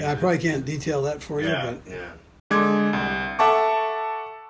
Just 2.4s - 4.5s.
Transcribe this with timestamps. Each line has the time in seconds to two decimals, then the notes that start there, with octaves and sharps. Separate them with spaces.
2.50 D3 G#3 D6 G#6
2.93 C2
3.39 A4 E5 F#5 A5 C#6 D6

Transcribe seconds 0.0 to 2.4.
Yeah, I probably can't detail that for Yeah, you, but yeah.